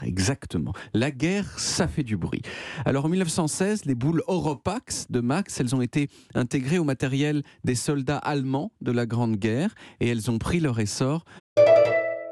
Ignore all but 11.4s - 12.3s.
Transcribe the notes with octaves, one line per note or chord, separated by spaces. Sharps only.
D5
E5
D5
E5